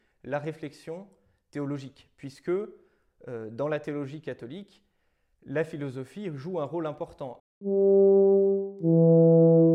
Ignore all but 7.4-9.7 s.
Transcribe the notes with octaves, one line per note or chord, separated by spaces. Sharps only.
G3
E3